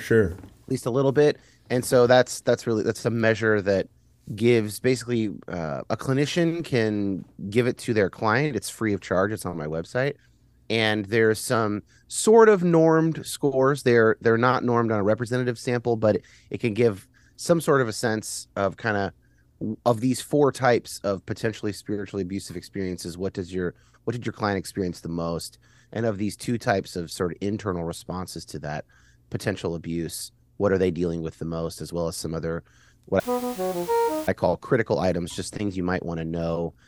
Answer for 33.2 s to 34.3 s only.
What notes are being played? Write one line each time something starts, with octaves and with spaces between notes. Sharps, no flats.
B3
B3
F#3
F3
A#4
D#4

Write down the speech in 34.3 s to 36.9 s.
i call critical items just things you might want to know